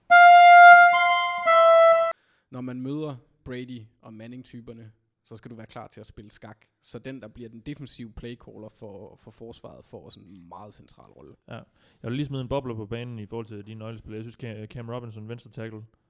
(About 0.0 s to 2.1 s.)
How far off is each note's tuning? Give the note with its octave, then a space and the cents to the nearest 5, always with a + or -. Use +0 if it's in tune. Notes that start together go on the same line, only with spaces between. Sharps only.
F5 +10
C6 -5
E5 +10